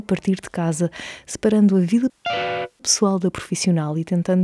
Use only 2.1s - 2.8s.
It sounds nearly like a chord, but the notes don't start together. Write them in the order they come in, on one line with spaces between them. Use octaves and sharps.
F5 D5 B4 F#4